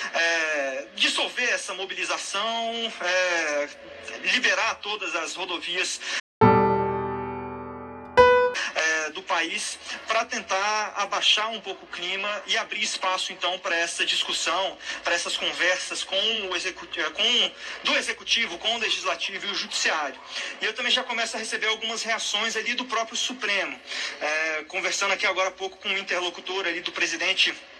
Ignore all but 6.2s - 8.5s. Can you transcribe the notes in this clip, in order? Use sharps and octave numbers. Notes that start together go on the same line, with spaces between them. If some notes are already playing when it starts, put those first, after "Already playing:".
E2 B2 G3 A4
B4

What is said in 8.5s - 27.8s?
é, do país para tentar abaixar um pouco o clima e abrir espaço então para essa discussão, para essas conversas com o executivo, é, com do executivo, com o legislativo e o judiciário. E eu também já começo a receber algumas reações ali do próprio Supremo, é, conversando aqui agora há pouco com um interlocutor ali do presidente